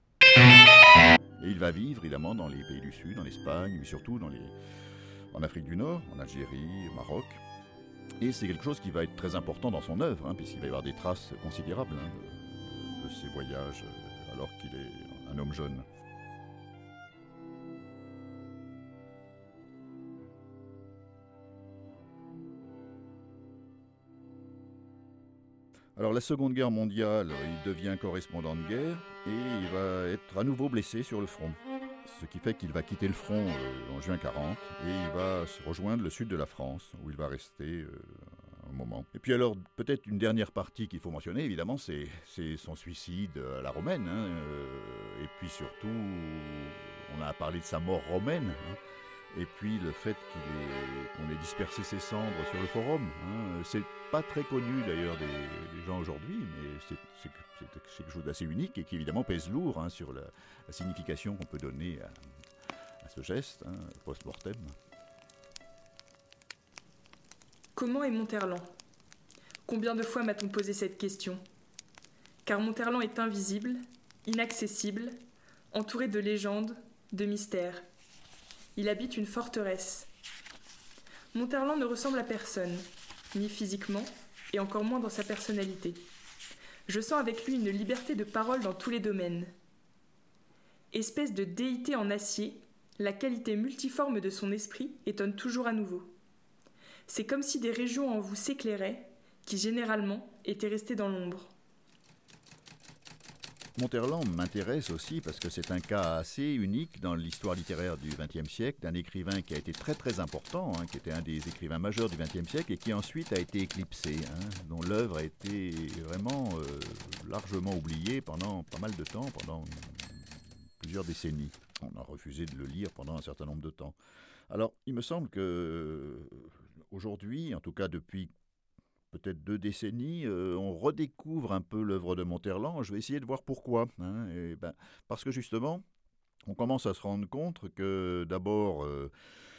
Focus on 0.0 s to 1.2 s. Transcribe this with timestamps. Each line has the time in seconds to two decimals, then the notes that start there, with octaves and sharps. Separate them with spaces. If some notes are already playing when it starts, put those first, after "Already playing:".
0.23 C5
0.36 B2
0.50 A4
0.67 D#5
0.84 B5
0.95 E2